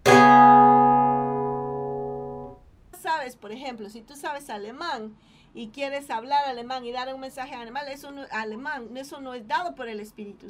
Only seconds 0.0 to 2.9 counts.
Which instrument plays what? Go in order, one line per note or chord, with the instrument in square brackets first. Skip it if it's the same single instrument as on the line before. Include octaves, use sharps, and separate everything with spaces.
[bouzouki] C#3 B3 G#4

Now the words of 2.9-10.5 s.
sabes, por ejemplo, si tú sabes alemán y quieres hablar alemán y dar un mensaje alemán, eso no, alemán, eso no es dado por el Espíritu